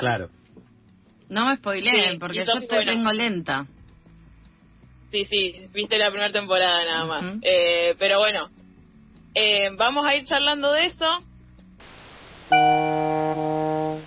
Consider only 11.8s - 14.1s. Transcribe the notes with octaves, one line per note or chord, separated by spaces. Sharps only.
D#3 F#5 D7
D#3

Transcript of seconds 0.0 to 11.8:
Claro. No me spoileen, Sí, porque yo estoy, bueno. tengo lenta. Sí, sí, viste la primera temporada nada más. Eh, pero bueno, eh, vamos a ir charlando de eso,